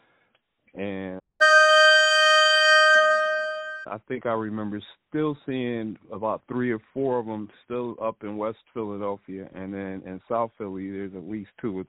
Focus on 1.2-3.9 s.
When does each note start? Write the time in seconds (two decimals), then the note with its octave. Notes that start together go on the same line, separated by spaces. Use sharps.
1.41 D#5 G6